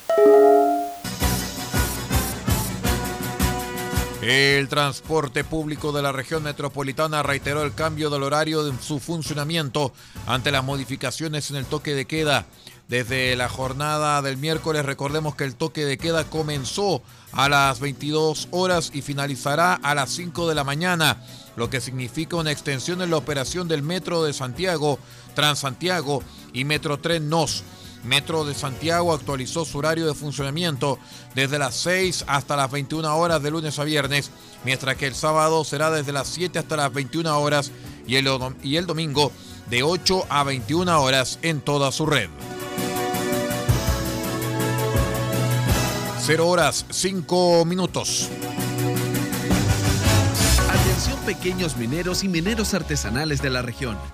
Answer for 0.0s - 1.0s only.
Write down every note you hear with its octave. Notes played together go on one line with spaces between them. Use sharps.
E5
G#4
D4
F5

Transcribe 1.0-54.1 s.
El transporte público de la región metropolitana reiteró el cambio del horario de su funcionamiento ante las modificaciones en el toque de queda. Desde la jornada del miércoles recordemos que el toque de queda comenzó a las 22 horas y finalizará a las 5 de la mañana, lo que significa una extensión en la operación del Metro de Santiago, Transantiago y Metro Tren NOS. Metro de Santiago actualizó su horario de funcionamiento desde las 6 hasta las 21 horas de lunes a viernes, mientras que el sábado será desde las 7 hasta las 21 horas y el, y el domingo de 8 a 21 horas en toda su red. 0 horas 5 minutos. Pequeños mineros y mineros artesanales de la región.